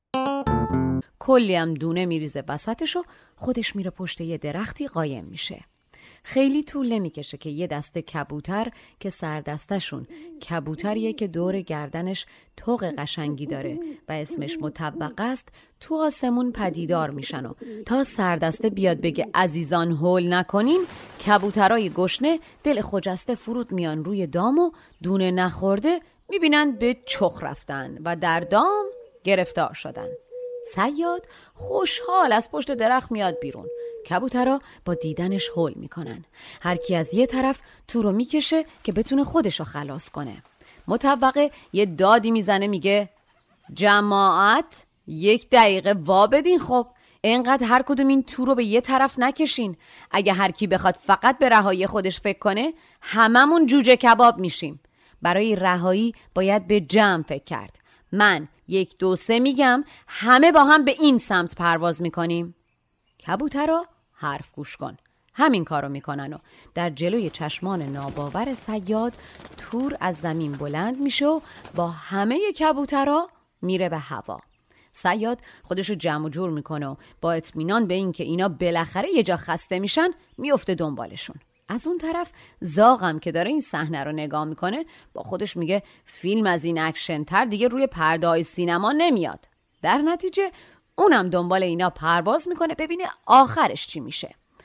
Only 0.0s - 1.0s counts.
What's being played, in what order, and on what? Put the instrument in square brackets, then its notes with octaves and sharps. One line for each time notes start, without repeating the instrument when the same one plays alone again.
[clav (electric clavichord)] C4
C#4
[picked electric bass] D2 A#2 [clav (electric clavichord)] A4
[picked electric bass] F2 C3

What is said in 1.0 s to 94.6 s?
کلی هم دونه میریزه وسطش و خودش میره پشت یه درختی قایم میشه. خیلی طول نمی‌کشه که یه دسته کبوتر که سردستشون کبوتریه که دور گردنش توق قشنگی داره و اسمش مطبق است. تو آسمون پدیدار میشن و تا سردسته بیاد بگه عزیزان هول نکنین کبوترای گشنه دل خجسته فرود میان روی دام و دونه نخورده می‌بینن به چخ رفتن و در دام گرفتار شدن. سیاد خوشحال از پشت درخت میاد بیرون. کبوترا با دیدنش هول می‌کنن. هر کی از یه طرف تو رو می‌کشه که بتونه خودشو خلاص کنه. مطبقه یه دادی می‌زنه میگه جماعت یک دقیقه وا بدین خب. انقدر هر کدوم این تو رو به یه طرف نکشین. اگه هر کی بخواد فقط به رهایی خودش فکر کنه هممون جوجه کباب میشیم. برای رهایی باید به جمع فکر کرد. من یک دو سه میگم همه با هم به این سمت پرواز می‌کنیم. کبوترا حرف گوش کن. همین کارو می‌کنن و در جلوی چشمان ناباور سیاد تور از زمین بلند میشه و با همه کبوترا میره به هوا. سیاد خودشو جمع و جور می‌کنه و با اطمینان به اینکه اینا بالاخره یه جا خسته میشن میفته دنبالشون. از اون طرف زاغم که داره این صحنه رو نگاه می‌کنه با خودش میگه فیلم از این اکشن تر دیگه روی پرده سینما نمیاد. در نتیجه اونم دنبال اینا پرواز می‌کنه ببینه آخرش چی میشه.